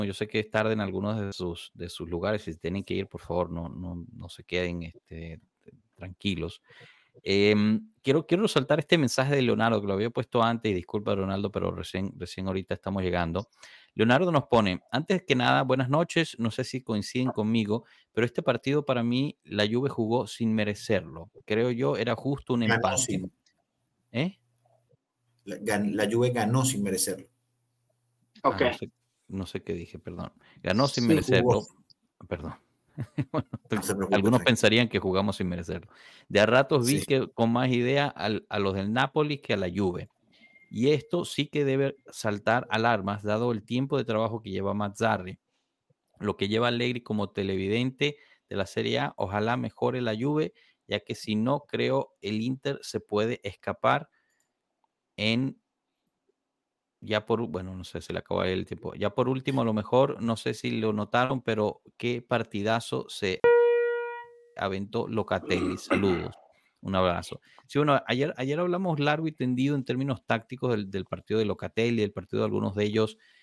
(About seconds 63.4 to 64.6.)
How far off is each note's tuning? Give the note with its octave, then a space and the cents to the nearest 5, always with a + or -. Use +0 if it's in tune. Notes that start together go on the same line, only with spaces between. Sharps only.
A#4 +35